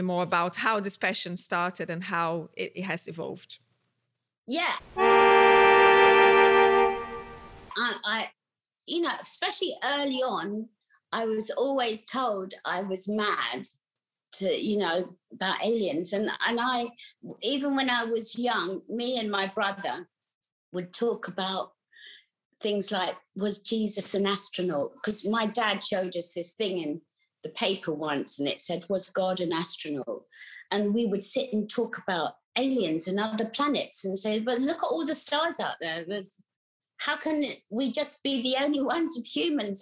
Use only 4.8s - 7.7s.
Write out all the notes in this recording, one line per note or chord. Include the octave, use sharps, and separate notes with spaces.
A#3 G4 A5